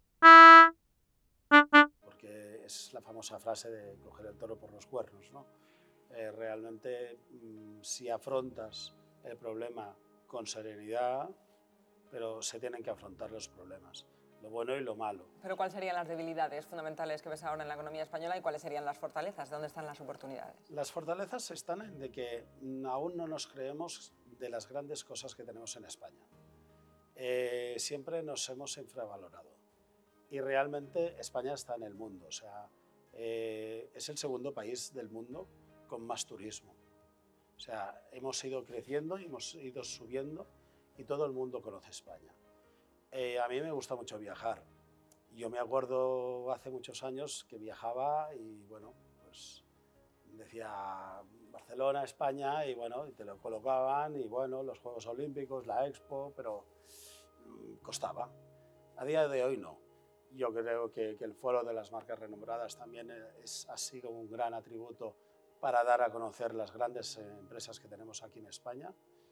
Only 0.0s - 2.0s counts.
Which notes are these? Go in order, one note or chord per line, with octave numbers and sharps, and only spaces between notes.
E4
D4
D4